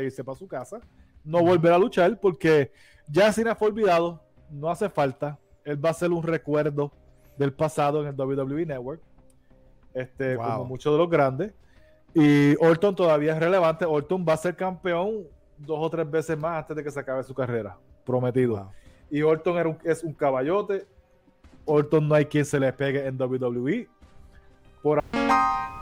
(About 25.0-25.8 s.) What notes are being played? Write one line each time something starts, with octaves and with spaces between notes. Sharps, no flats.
A#3 C#4
G5 A#5 C6 D#6